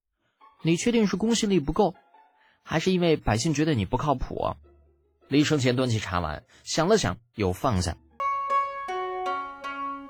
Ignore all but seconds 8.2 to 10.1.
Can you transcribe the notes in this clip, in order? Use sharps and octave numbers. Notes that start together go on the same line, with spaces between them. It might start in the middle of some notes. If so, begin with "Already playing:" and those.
Already playing: C#5
C#5
F#4
C#4
C#4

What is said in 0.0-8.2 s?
你确定是公信力不够，还是因为百姓觉得你不靠谱？李生前端起茶碗，想了想，又放下。